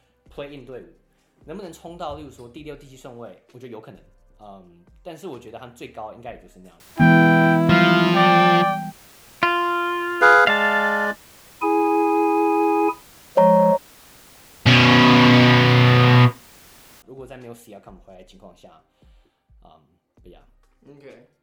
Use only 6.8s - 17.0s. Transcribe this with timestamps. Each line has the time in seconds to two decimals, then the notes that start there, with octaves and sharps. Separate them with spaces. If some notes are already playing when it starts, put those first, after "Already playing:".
7.00 E3 G#3 B3 E4 G5
7.69 F3 G3 F5
8.16 D5 G5
9.43 F4
10.21 G#4 B4 F5
10.47 G#3 D5 F5 A5
11.62 E4 G#4 G#5
13.37 F3 G#3 C#5 A#5
14.66 B2 C#4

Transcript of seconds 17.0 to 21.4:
如果在没有 Siakam 回来的情况下，嗯，不一样。OK，